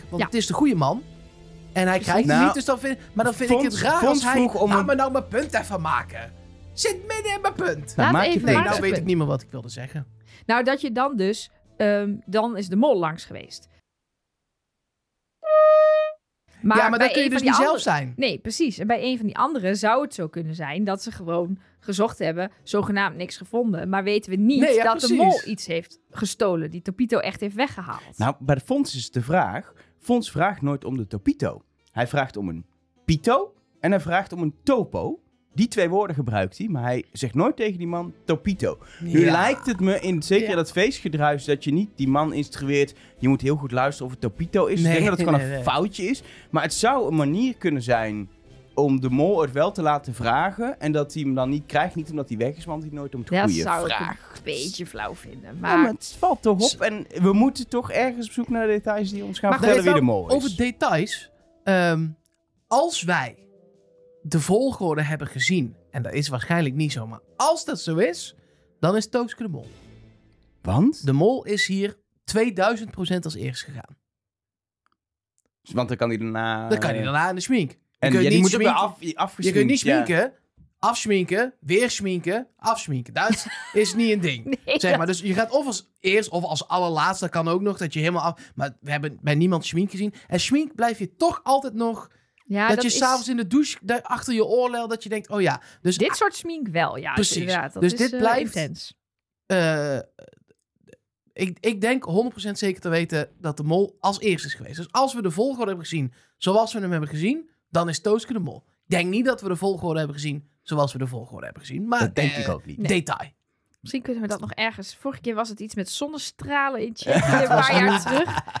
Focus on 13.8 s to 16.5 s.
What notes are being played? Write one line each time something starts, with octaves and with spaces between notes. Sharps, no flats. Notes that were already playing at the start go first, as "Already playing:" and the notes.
D#5